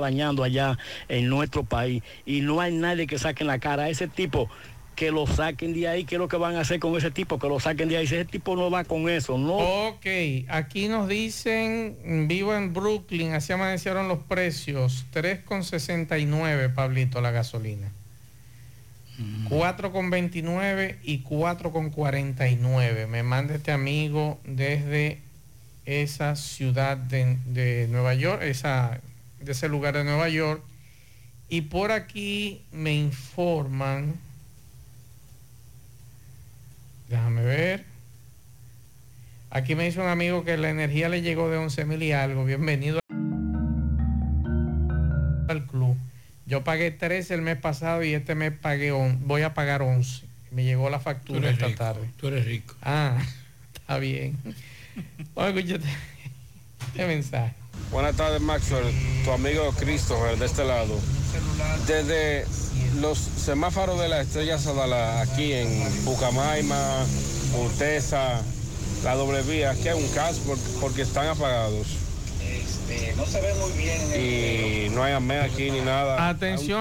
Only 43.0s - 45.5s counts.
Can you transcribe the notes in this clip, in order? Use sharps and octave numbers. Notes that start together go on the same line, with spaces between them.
D3 F3 A3 D#4
D2
C3 D#3 A#3
D2
C3 G3 A#3
D#2
D#3 A#3 F4
D2
C3 D#3
D3